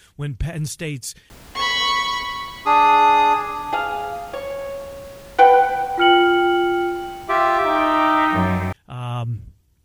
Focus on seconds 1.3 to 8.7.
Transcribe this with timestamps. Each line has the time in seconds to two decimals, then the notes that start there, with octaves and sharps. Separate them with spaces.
1.55 B5 C#6
2.66 D4 G#4 D#6
3.73 G#4 F5
4.33 C#5
5.38 B4 F#5 G5
5.98 F4 G5 F6 C#7 F#7
7.29 F4 G4 E5 D6
7.65 D#4 G5
8.33 F#2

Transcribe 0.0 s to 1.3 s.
when Penn State's